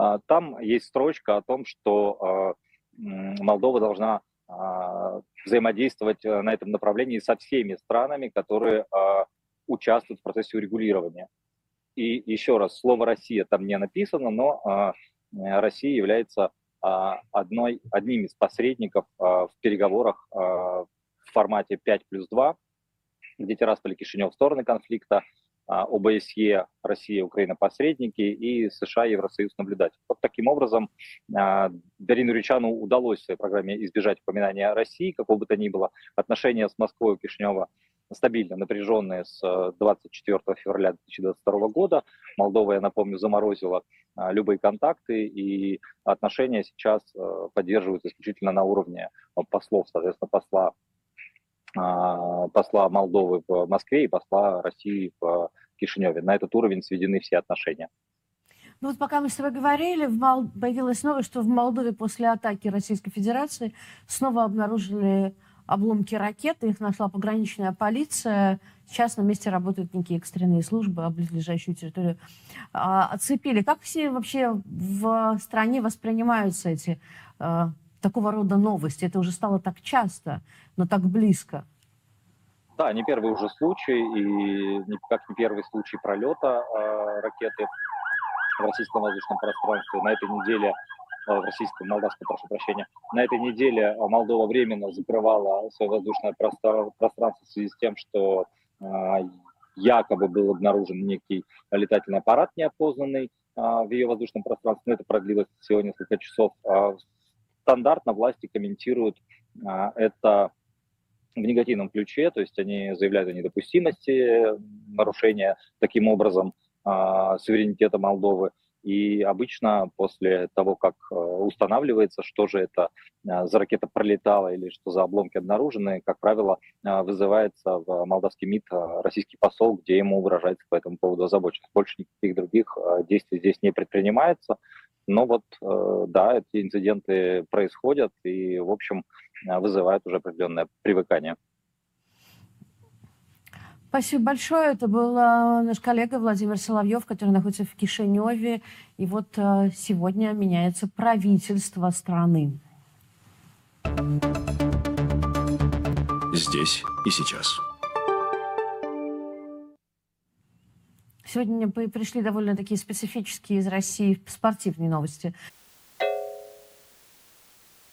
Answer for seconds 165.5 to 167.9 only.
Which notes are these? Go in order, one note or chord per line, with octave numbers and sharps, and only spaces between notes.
G#4 C5 C#5 E5 F#5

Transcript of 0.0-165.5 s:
Там есть строчка о том, что Молдова должна взаимодействовать э, на этом направлении со всеми странами, которые участвуют в процессе урегулирования. И еще раз, слово «Россия» там не написано, но Россия является одной, одним из посредников в переговорах в формате 5 плюс 2, где Тирасполь и Кишинев стороны конфликта, ОБСЕ, Россия, Украина посредники и США, Евросоюз наблюдатель. Вот таким образом Дарину Ричану удалось в своей программе избежать упоминания России, какого бы то ни было. Отношения с Москвой у Кишинева стабильно напряженные с 24 февраля 2022 года. Молдова, я напомню, заморозила любые контакты, и отношения сейчас поддерживаются исключительно на уровне послов, соответственно, посла посла Молдовы в Москве и посла России в Кишиневе. На этот уровень сведены все отношения. Ну вот пока мы с тобой говорили, в Мол... появилось новое, что в Молдове после атаки Российской Федерации снова обнаружили обломки ракеты, их нашла пограничная полиция. Сейчас на месте работают некие экстренные службы, а близлежащую территорию а, оцепили. Как все вообще в стране воспринимаются эти а, такого рода новости? Это уже стало так часто, но так близко. Да, не первый уже случай, и как не первый случай пролета э, ракеты в российском воздушном пространстве. На этой неделе в российском, молдавском, прошу прощения. На этой неделе Молдова временно закрывала свое воздушное пространство в связи с тем, что э, якобы был обнаружен некий летательный аппарат неопознанный э, в ее воздушном пространстве. Но это продлилось всего несколько часов. Э, стандартно власти комментируют а, это в негативном ключе, то есть они заявляют о недопустимости нарушения таким образом а, суверенитета Молдовы. И обычно после того, как а, устанавливается, что же это за ракета пролетала или что за обломки обнаружены, как правило, вызывается в молдавский МИД российский посол, где ему выражается по этому поводу озабоченность. Больше никаких других действий здесь не предпринимается. Но вот, э, да, эти инциденты происходят и, в общем, э, вызывают уже определенное привыкание. Спасибо большое. Это был э, наш коллега Владимир Соловьев, который находится в Кишиневе. И вот сегодня меняется правительство страны. Здесь и сейчас. Сегодня пришли довольно такие специфические из России спортивные новости.